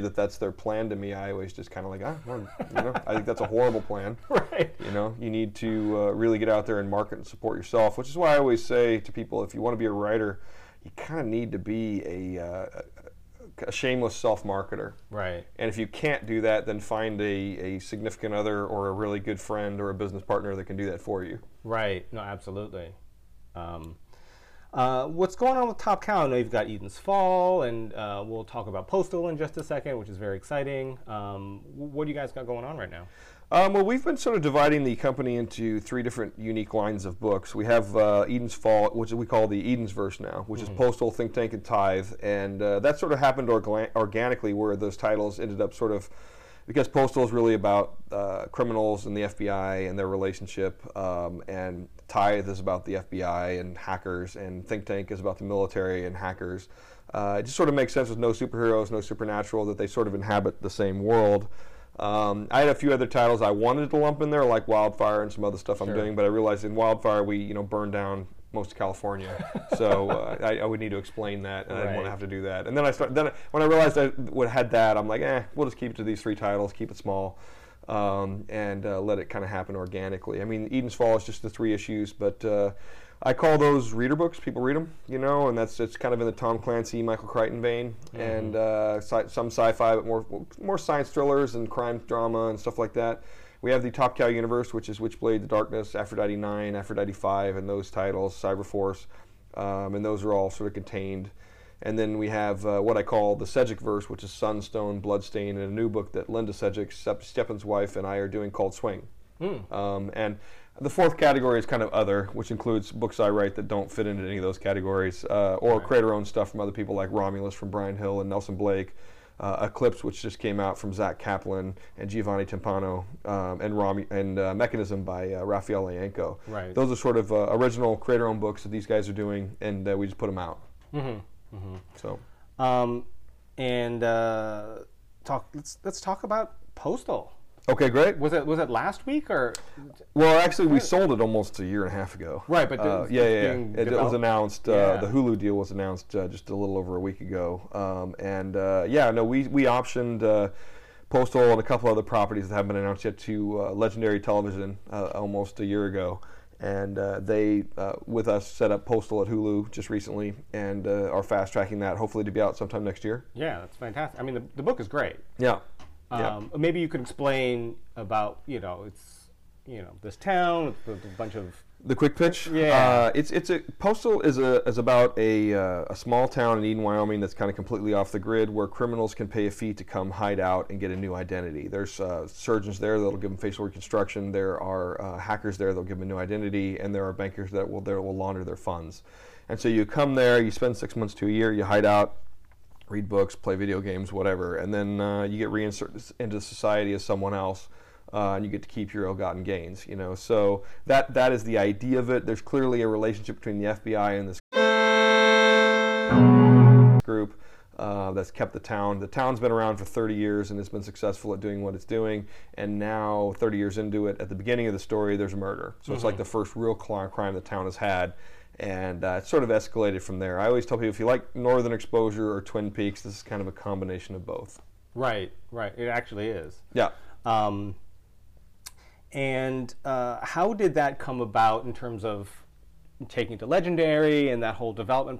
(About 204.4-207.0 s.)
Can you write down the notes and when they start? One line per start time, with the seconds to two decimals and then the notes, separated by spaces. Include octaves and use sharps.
204.54 A3 C5
206.08 B2 F#3 G#3